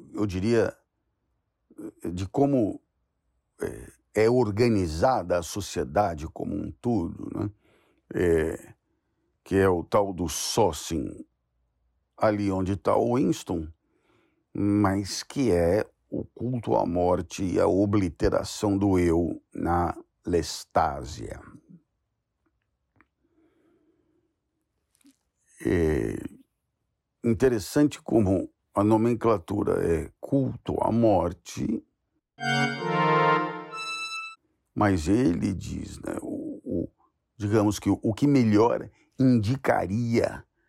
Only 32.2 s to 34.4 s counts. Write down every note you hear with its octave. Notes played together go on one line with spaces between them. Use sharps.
C#3 A#3 F5 F#5 G6
D#3 F3 F4 A4 A#4
E6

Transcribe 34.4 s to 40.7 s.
mas ele diz, né, o, o digamos que o, o, que melhor indicaria